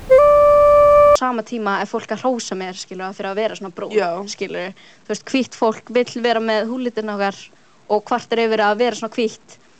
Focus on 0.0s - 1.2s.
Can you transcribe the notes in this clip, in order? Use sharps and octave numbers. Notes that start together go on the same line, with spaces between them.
C5
D5